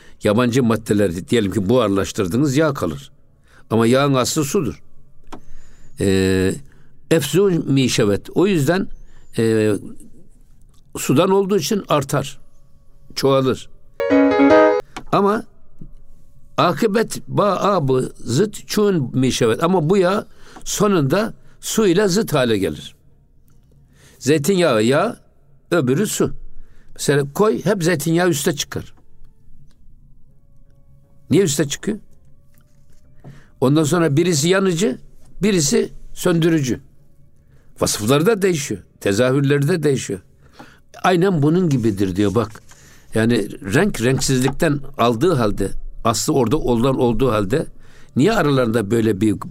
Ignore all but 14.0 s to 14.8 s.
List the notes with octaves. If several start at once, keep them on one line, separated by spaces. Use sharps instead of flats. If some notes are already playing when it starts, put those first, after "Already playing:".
Already playing: A#4 C#5
C#4 B4 D#5
G#4
C#4
D#4 G#4 B4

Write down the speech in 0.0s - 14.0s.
Yabancı maddeler diyelim ki buharlaştırdınız yağ kalır. Ama yağın aslı sudur. Ee, efzun mişevet. O yüzden e, sudan olduğu için artar. Çoğalır.